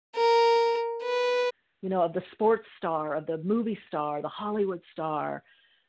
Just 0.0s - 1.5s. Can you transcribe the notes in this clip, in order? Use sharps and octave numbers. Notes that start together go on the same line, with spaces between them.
A#4
B4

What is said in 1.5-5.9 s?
you know, of the sports star, of the movie star, the Hollywood star,